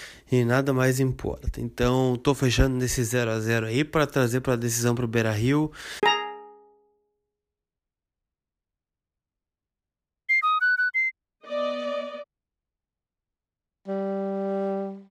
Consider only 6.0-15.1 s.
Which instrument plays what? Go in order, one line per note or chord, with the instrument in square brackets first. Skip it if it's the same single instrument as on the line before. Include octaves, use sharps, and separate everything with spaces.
[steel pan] G#4 A#5
[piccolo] C7
D#6
F#6
F#6
C7
[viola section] B3 D5 D#5
[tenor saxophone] G3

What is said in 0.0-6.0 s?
e nada mais importa. Então, tô fechando nesse 0 a 0 aí para trazer para a decisão pro Beira-Rio.